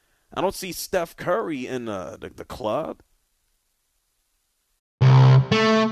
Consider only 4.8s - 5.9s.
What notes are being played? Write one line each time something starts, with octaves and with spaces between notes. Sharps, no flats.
C2
A3